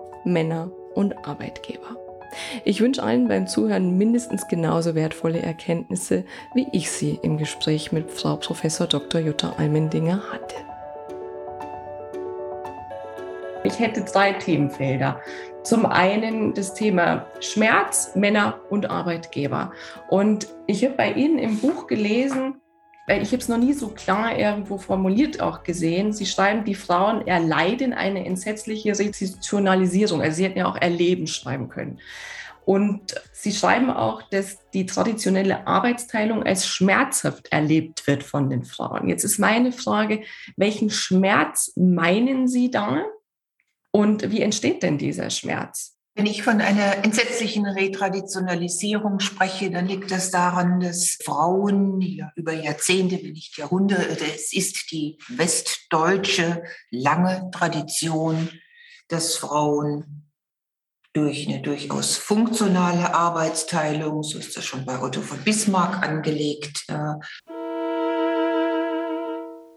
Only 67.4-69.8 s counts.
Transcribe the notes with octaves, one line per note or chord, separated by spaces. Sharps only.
E4 A#4